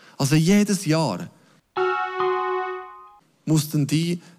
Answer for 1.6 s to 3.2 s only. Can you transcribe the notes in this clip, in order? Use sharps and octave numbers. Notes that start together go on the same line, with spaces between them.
F#4 G#5 E6 F6
G#5 C6 D#6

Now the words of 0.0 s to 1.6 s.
Also jedes Jahr